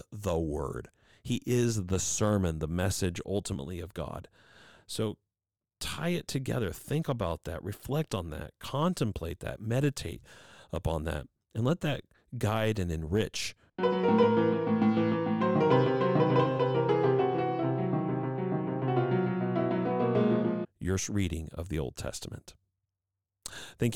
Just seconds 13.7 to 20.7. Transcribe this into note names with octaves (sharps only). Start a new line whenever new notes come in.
F#3 B4
F#3
A2 A#4
B4
A2 A#4
E3
E3
A2
A2
E3
E3
A2
F#3 C5
D#3
A#4
C3 B4
C3
F#3 C5
D#3 B4
C3
B4
C5
C3
C3 B4
E3 A#4
E3 G#4
C3 G4
C3 F#4
E3 F#4
E3
C3 E4
F#3
D#3
C3
C3
F#3
D#3
C3
C3
F#4
B2 F4
F#3
F#3
B2
B2 E4
F#3 E4
F#3 B3
B2 A#3
A#2 G#3
F3
F3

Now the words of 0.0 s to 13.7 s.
the word. He is the sermon, the message ultimately of God. So tie it together. Think about that. Reflect on that. Contemplate that. Meditate upon that. And let that guide and enrich